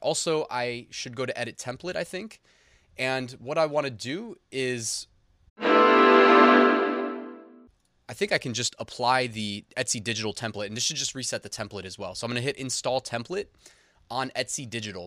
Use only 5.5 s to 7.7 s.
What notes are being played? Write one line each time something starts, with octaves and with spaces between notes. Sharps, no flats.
A3 B3 D4 E4 F4 G4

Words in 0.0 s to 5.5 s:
Also, I should go to edit template, I think. And what I want to do is